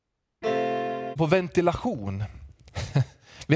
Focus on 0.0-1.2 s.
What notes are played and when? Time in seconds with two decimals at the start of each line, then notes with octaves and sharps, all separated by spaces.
0.44 C3 A3 F4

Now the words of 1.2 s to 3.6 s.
på ventilation. Vi